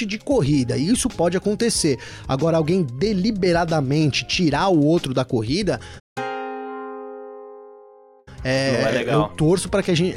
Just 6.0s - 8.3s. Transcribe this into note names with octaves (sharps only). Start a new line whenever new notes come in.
C4 G#4 A#4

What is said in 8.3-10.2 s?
é, não é legal. Eu torço para que a gente.